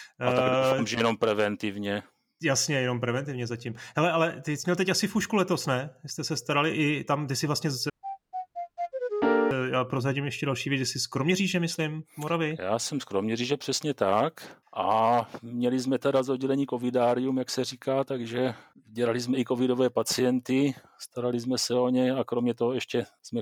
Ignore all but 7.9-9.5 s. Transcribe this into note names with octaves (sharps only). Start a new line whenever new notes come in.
G5
F#5
F5
F5
C5
B4
G#4
A#3 D4 G4 A4 A#4